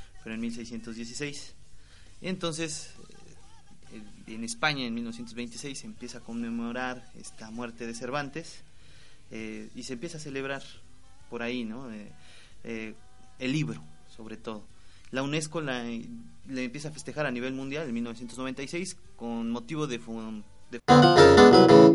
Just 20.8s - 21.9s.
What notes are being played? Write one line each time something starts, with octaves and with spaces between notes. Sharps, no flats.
D3 B3 C4
F3 F#5
F2 C#3 D#4 A4 A#4 A5
G#3 B3 D4 A4
C2 F#3 B4
A2 C#3 E3